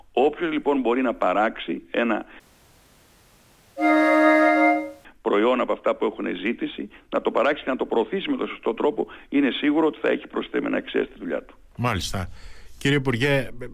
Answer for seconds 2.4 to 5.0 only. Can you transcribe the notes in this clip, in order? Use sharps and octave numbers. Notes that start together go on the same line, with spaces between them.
D#4 C#5 F5 D#6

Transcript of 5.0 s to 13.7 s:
προϊόν από αυτά που έχουν ζήτηση, να το παράξει και να το προωθήσει με τον σωστό τρόπο, είναι σίγουρο ότι θα έχει προσθέμενα αξία στη δουλειά του. Μάλιστα. Κύριε Υπουργέ,